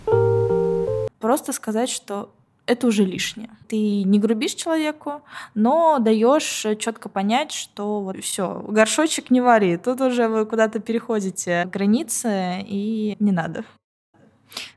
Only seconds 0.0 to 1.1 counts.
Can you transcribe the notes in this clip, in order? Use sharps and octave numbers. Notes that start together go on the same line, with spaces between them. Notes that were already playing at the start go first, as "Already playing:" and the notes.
A4
A2 G4 A#4
F3 G4 A#4
A2 A4 C5